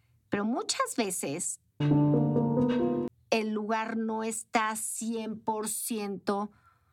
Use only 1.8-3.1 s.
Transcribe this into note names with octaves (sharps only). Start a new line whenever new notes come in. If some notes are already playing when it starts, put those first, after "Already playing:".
Already playing: D3
D4
A#3
A#3
B3
F4